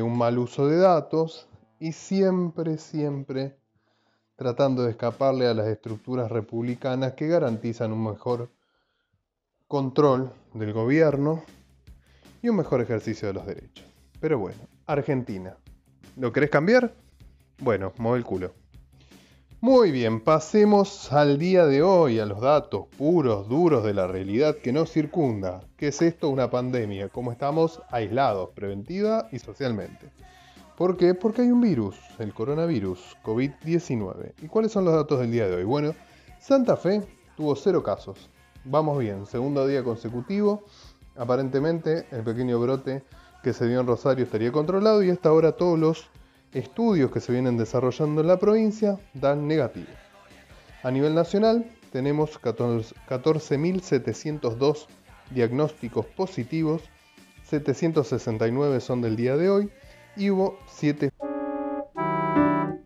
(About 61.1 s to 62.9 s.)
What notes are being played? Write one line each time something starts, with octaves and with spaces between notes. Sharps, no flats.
C#4 D4 G#4
D#3 F#3 E4 G4
D4